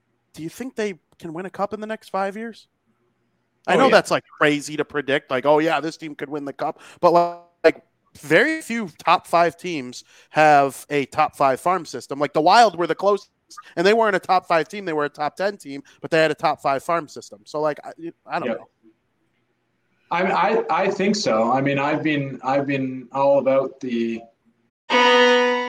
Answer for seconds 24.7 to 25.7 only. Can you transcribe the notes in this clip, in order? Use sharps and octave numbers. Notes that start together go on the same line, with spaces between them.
B3 A#5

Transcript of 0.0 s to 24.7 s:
do you think they can win a cup in the next five years? I Oh, know yeah. that's like crazy to predict, like, oh, yeah, this team could win the cup. But like, very few top five teams have a top five farm system. Like the Wild were the closest, and they weren't a top five team, they were a top 10 team, but they had a top five farm system. So, like, I, I don't know. I, I I think so. I mean, I've been I've been all about the,